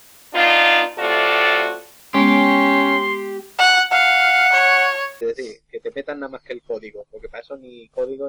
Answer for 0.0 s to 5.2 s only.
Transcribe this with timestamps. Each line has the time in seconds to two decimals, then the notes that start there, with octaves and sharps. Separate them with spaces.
0.35 B3 D4 D#4 F4
0.98 A2 C3 F4 F#4 A4 D5
2.14 G#3 B3 C#4 G4 C6
3.59 F#5
3.91 F5 F#5
4.53 C#5